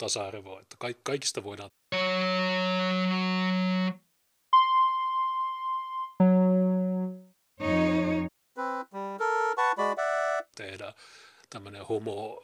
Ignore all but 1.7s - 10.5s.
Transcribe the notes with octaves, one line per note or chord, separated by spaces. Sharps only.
F#3 C#5
C6
F#3
F2 D#4 C#5
C4 B4
G3
A4 A#4
B4 F#5 A5 C#6
G#3 F#4 D5 B5
D5 E5 F#5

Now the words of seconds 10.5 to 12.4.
tehdä tämmöinen homo